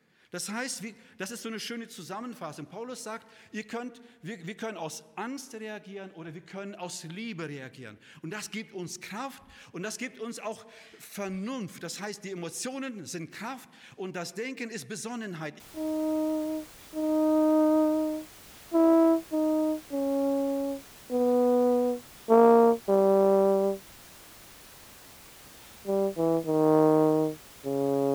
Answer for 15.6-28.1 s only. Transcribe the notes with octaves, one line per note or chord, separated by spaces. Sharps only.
D#4
D#4
E4
D#4
C#4
B3
A#3
G3
G3
E3
D#3
C#3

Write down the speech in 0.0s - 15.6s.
Das heißt, das ist so eine schöne Zusammenfassung. Paulus sagt, ihr könnt, wir, wir können aus Angst reagieren oder wir können aus Liebe reagieren. Und das gibt uns Kraft und das gibt uns auch Vernunft. Das heißt, die Emotionen sind Kraft und das Denken ist Besonnenheit.